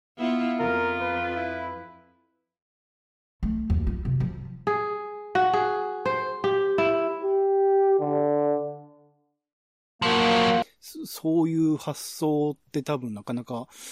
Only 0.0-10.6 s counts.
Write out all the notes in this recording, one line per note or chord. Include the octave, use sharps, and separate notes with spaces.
B3 E4 F4
F2 F4 A#4
B4
E4
A3
D#2
F4
C3
F3
G#4
F#4
G#4
C5
G4
E4
G4
D3
F3 F#3 A#3